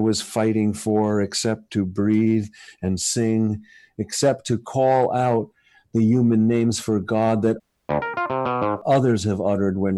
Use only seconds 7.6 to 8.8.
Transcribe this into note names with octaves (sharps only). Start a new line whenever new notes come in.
D2
A#4
F4
C3
B2
G#2